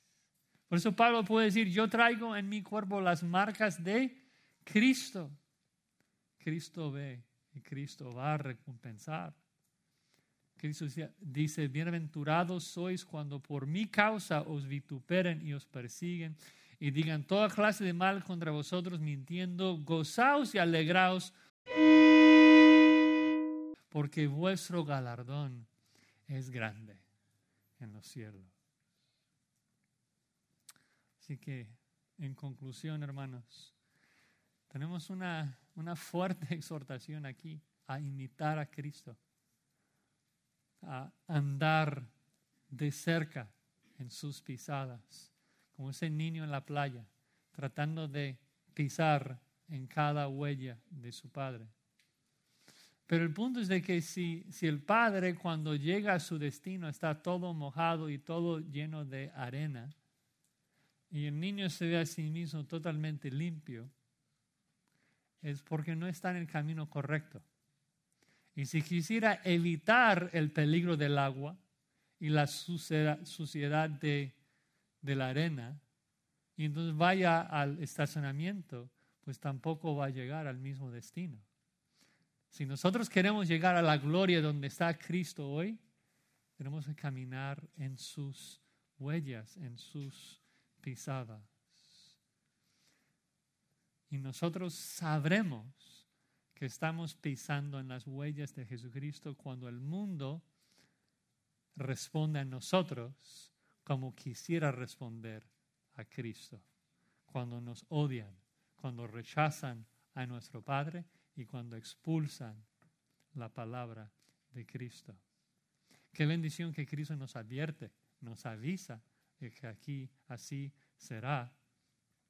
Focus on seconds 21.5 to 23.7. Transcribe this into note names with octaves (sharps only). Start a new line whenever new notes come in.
D#4 B4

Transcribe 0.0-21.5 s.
Por eso Pablo puede decir, yo traigo en mi cuerpo las marcas de Cristo. Cristo ve y Cristo va a recompensar. Cristo dice, bienaventurados sois cuando por mi causa os vituperen y os persiguen y digan toda clase de mal contra vosotros mintiendo, gozaos y alegraos